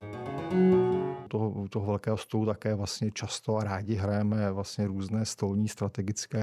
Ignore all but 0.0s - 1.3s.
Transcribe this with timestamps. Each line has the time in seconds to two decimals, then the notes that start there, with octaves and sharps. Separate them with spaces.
0.01 G#2
0.13 B2
0.26 C#3
0.38 E3
0.50 C#3 F#3
0.72 B2
0.92 C#3